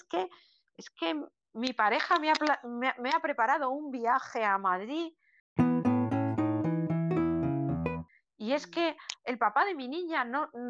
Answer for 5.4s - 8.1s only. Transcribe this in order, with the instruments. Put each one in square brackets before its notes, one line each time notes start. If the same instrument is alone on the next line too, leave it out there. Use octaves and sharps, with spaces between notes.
[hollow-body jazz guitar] E3 B3
A2 B3
A2 C#4
A2 D#4
E3
E3
F#4
E2 E4
C#3
E2
B4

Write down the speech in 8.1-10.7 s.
y es Mm, que el papá de mi niña no,